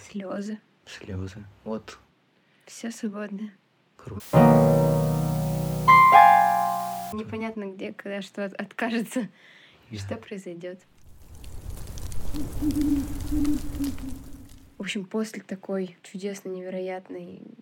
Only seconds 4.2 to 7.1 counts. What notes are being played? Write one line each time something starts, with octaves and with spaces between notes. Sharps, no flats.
B1 D#3 F#3 A#3 B3
B5 C6 D6 B6 C7
F5 G5 G#5 D6 A6